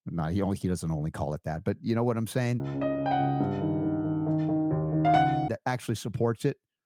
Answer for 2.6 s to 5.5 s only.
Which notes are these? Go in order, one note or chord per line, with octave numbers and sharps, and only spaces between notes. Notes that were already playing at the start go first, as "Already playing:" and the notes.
Already playing: C#2
C#3
D#5
C#3
G5
F#5
C#2
G2
D#3
D#3
D#3
D#3
D#3
D#2
D#3
F5
C#2 F#5